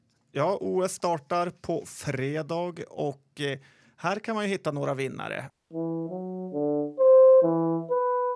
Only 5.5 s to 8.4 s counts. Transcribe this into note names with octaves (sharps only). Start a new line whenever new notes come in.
E3
F#3
D3
C5
E3
B4